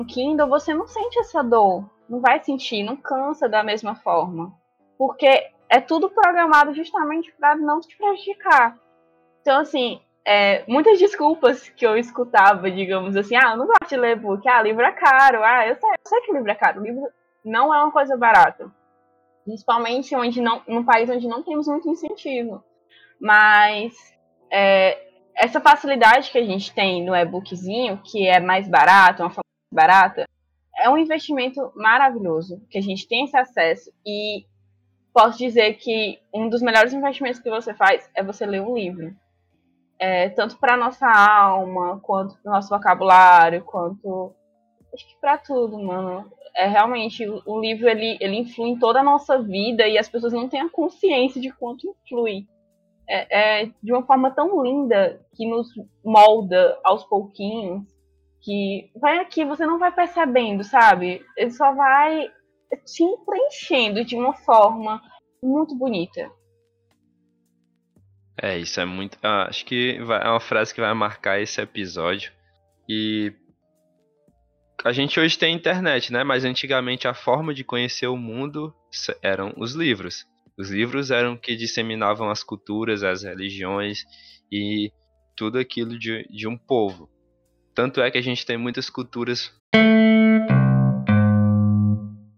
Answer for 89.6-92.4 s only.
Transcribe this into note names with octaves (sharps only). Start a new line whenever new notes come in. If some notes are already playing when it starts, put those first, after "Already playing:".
A3
C2
G#2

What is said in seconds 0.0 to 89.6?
Kindle, você não sente essa dor, não vai sentir, não cansa da mesma forma, porque é tudo programado justamente para não te prejudicar. Então assim, é, muitas desculpas que eu escutava, digamos assim, ah, eu não gosto de ler e-book, ah, livro é caro, ah, eu sei, eu sei que livro é caro, livro não é uma coisa barata. Principalmente onde não, num país onde não temos muito incentivo. Mas é, essa facilidade que a gente tem no e-bookzinho, que é mais barato, uma forma mais barata, é um investimento maravilhoso, que a gente tem esse acesso e posso dizer que um dos melhores investimentos que você faz é você ler um livro. É, tanto para nossa alma, quanto para o nosso vocabulário, quanto acho que para tudo, mano é realmente o, livro ele, ele influi em toda a nossa vida e as pessoas não têm a consciência de quanto influi. É, é de uma forma tão linda que nos molda aos pouquinhos que vai aqui, você não vai percebendo, sabe? Ele só vai te preenchendo de uma forma muito bonita. É, isso é muito. Ah, acho que vai, é uma frase que vai marcar esse episódio. E a gente hoje tem internet, né? Mas antigamente a forma de conhecer o mundo eram os livros. Os livros eram que disseminavam as culturas, as religiões e tudo aquilo de, de um povo. Tanto é que a gente tem muitas culturas